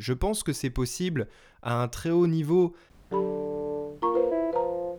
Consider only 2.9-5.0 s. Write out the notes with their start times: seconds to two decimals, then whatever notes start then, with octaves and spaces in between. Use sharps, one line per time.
3.11 D3 F#3 G4 B5
4.02 A#3 F4 A#5 C#6
4.14 F4 B4 C5
4.31 E4
4.53 F3 B4 A#5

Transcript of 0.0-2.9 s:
Je pense que c'est possible à un très haut niveau